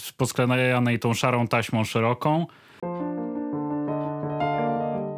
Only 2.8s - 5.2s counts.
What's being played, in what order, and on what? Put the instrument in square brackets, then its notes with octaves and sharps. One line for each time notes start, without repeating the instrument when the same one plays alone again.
[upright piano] F3 [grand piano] C5
[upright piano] D4
A#3
D4
D3
D4
[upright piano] D3 [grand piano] D#5
[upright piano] D4
D3
[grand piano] D#5
[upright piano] D3 [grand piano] F5
[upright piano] A#3 [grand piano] D5
[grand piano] F5
[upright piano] D3 [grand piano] D#5
[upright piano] G3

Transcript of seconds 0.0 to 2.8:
posklejanej tą szarą taśmą szeroką.